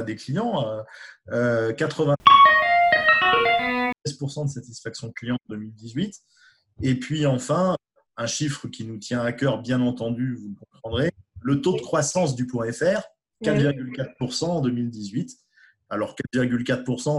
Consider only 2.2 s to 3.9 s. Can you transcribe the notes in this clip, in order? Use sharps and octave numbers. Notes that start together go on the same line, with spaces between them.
C#6
D#5
F5
D#5
E6
F#4
A#4
F5
B3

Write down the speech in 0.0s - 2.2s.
des clients, 96% euh,